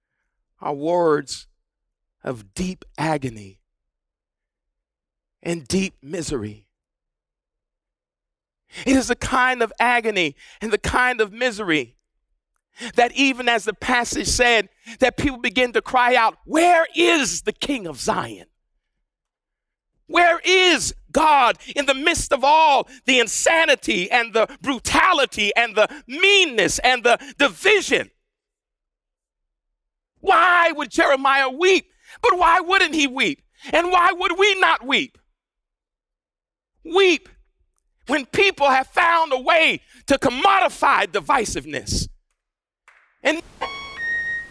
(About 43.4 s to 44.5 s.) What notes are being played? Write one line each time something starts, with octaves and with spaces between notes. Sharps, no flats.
C#6
A#6